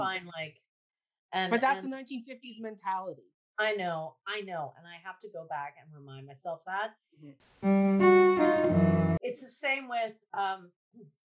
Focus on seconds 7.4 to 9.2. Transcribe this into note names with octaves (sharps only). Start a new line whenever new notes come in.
G3
F#4
D#4 F4
F#2 E3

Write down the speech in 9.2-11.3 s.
it's the same with um,